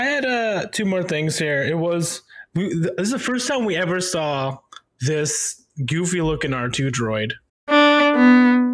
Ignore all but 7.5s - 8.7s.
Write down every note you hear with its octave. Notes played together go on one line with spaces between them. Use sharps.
D4
B3